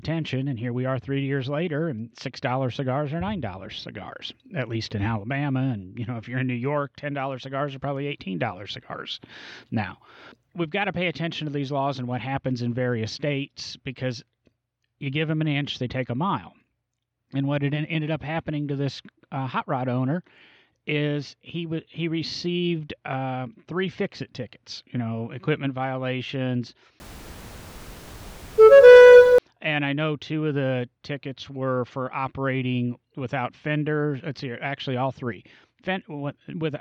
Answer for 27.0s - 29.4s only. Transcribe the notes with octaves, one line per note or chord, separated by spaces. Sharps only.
A4
C#5
B4